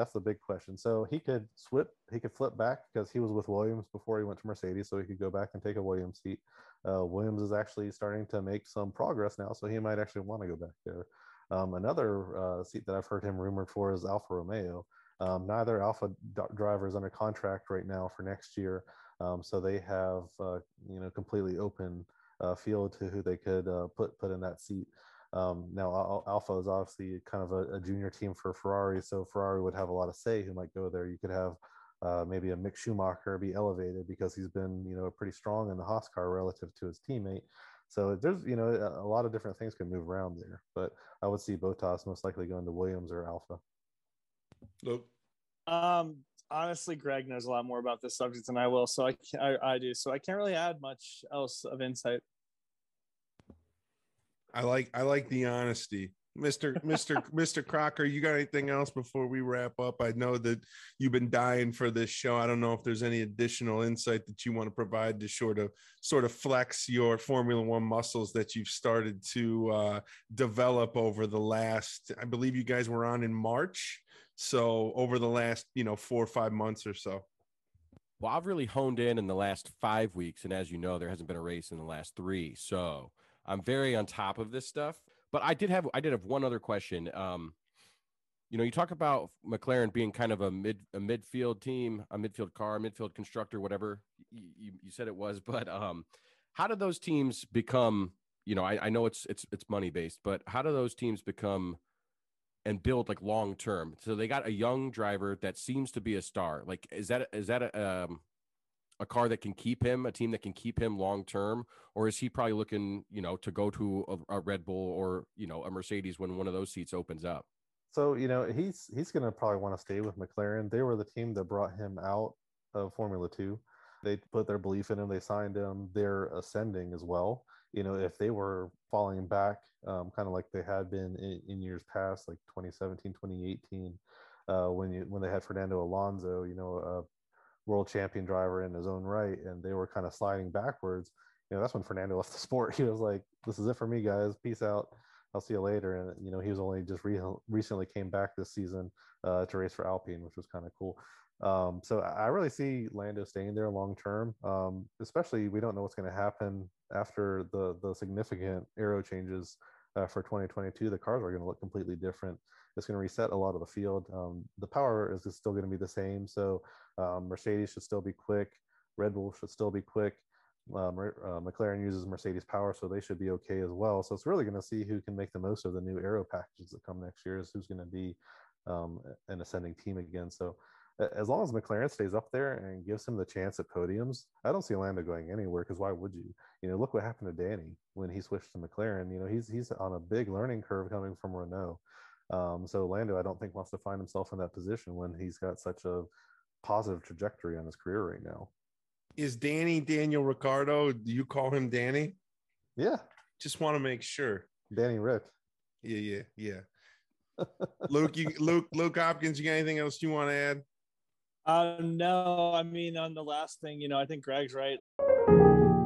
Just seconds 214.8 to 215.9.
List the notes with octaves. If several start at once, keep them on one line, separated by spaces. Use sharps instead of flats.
C#5
C5
A#4
D#2 C#3 F3 G#4
G4
G#4
A#2 F3 G4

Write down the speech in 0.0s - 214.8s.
That's the big question. So he could flip, he could flip back because he was with Williams before he went to Mercedes, so he could go back and take a Williams seat. Uh, Williams is actually starting to make some progress now, so he might actually want to go back there. Um, another uh, seat that I've heard him rumored for is Alfa Romeo. Um, neither Alfa driver is under contract right now for next year, um, so they have uh, you know completely open uh, field to who they could uh, put put in that seat. Um, now Alfa is obviously kind of a, a, junior team for Ferrari, so Ferrari would have a lot of say who might go there. You could have uh, maybe a Mick Schumacher be elevated because he's been you know pretty strong in the Haas car relative to his teammate. So there's you know a, lot of different things can move around there, but I would see Bottas most likely going to Williams or Alfa. Luke. Um, honestly, Greg knows a lot more about this subject than I will, so I, I, I do. So I can't really add much else of insight. I like I like the honesty. Mr. Mr. Mr. Crocker, you got anything else before we wrap up? I know that you've been dying for this show. I don't know if there's any additional insight that you want to provide to sort of sort of flex your Formula One muscles that you've started to uh, develop over the last. I believe you guys were on in March, so over the last you know four or five months or so. Well, I've really honed in in the last five weeks, and as you know, there hasn't been a race in the last three, so I'm very on top of this stuff. But I did have I did have one other question. Um, you know, you talk about McLaren being kind of a mid a midfield team, a midfield car, midfield constructor, whatever you, you said it was. But um, how do those teams become? You know, I, I know it's it's it's money based, but how do those teams become and build like long term? So they got a young driver that seems to be a star. Like, is that is that a um, a car that can keep him, a team that can keep him long term, or is he probably looking, you know, to go to a, a, Red Bull or you know a Mercedes when one of those seats opens up? So you know he's he's going to probably want to stay with McLaren. They were the team that brought him out of Formula Two. They put their belief in him. They signed him. They're ascending as well. You know, if they were falling back, um, kind of like they had been in, in, years past, like 2017, 2018, uh, when you when they had Fernando Alonso, you know, uh, world champion driver in his own right, and they were kind of sliding backwards. you know, that's when Fernando left the sport. He was like, "This is it for me, guys. Peace out. I'll see you later." And you know, he was only just re- recently came back this season uh, to race for Alpine, which was kind of cool. Um, so I really see Lando staying there long term. Um, especially, we don't know what's going to happen after the the significant aero changes uh, for 2022. The cars are going to look completely different. It's going to reset a lot of the field. Um, the power is still going to be the same. So um, Mercedes should still be quick. Red Bull should still be quick. Um, uh, McLaren uses Mercedes power, so they should be okay as well. So it's really going to see who can make the most of the new aero packages that come next year. Is who's going to be um, an ascending team again. So as long as McLaren stays up there and gives him the chance at podiums, I don't see Lando going anywhere. Because why would you? You know, look what happened to Danny when he switched to McLaren. You know, he's he's on a big learning curve coming from Renault. Um, so Lando, I don't think wants to find himself in that position when he's got such a positive trajectory on his career right now. Is Danny Daniel Ricciardo? Do you call him Danny? Yeah. Just want to make sure. Danny Rick. Yeah, yeah, yeah. Luke, you, Luke, Luke Hopkins, you got anything else you want to add? Uh, no, I mean, on the last thing, you know, I think Greg's right.